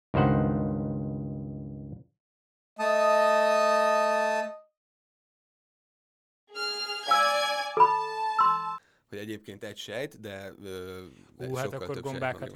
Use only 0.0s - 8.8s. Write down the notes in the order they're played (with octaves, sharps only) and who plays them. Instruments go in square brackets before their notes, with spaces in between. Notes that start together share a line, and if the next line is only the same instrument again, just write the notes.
[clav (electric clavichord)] C#2 G2 D#3 C5 F#5
[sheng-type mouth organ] A3 A5 D#6 [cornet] D#5
[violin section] G#4 F6
[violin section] D5 G#5 G#6 [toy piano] F5 E6
[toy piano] A4 B5 [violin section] A5
[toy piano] C6 E6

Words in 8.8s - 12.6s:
hogy egyébként egy sejt, de, de hú, hát akkor gombákat van.